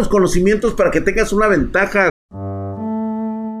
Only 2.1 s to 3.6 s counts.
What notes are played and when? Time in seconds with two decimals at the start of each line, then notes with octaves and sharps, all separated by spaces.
2.33 G2
2.80 A3